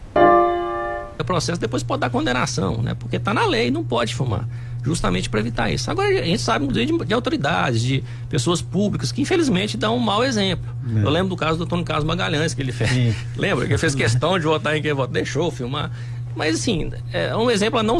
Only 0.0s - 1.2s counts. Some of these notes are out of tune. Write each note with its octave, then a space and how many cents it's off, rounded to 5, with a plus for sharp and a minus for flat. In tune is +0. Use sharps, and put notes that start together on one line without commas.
F4 +0 G#4 -45 D5 +5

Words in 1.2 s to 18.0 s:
a processo, depois pode dar condenação, né? Porque está na lei, não pode fumar justamente para evitar isso. Agora, a gente sabe de, de, autoridades, de pessoas públicas que infelizmente dão um mau exemplo. É. Eu lembro do caso do Antônio Carlos Magalhães, que ele fez. Sim. Lembra? Que ele fez questão de votar em quem votou, deixou filmar. Mas assim, é um exemplo a não